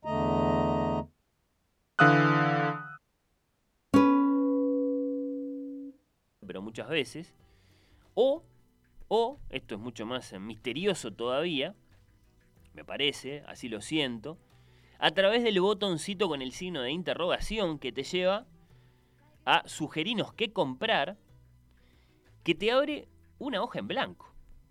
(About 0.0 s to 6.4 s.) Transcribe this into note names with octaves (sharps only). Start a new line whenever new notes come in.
E2 D3 A3 D#5 A#5
D3 E3 F5 D#6 E6 F#6
C#4 B4